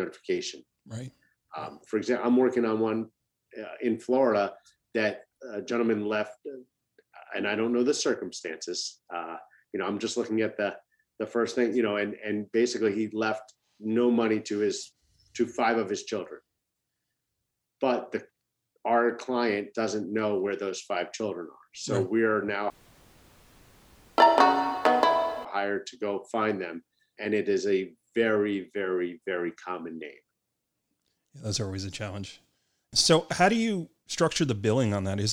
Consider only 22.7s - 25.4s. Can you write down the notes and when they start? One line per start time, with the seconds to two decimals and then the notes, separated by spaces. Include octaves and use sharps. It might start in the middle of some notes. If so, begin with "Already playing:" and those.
24.18 E4 D5 A#5
24.38 C#3 F#4
24.85 D#3 B3
25.03 E4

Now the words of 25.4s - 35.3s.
hired to go find them, and it is a very, very, very common name. Yeah, those are always a challenge. So, how do you structure the billing on that? Is